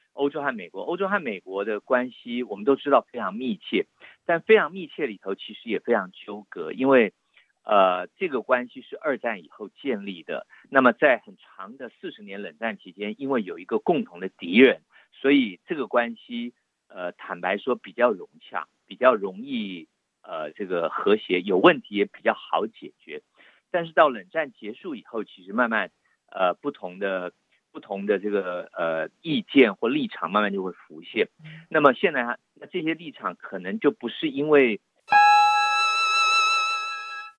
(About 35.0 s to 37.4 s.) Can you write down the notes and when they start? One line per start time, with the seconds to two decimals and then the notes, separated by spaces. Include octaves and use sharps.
35.12 G#5 E6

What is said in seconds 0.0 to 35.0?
欧洲和美国，欧洲和美国的关系我们都知道非常密切，但非常密切里头其实也非常纠葛，因为，呃，这个关系是二战以后建立的。那么在很长的四十年冷战期间，因为有一个共同的敌人，所以这个关系，呃，坦白说比较融洽，比较容易，呃，这个和谐，有问题也比较好解决。但是到冷战结束以后，其实慢慢，呃，不同的。不同的这个呃意见或立场慢慢就会浮现，那么现在那这些立场可能就不是因为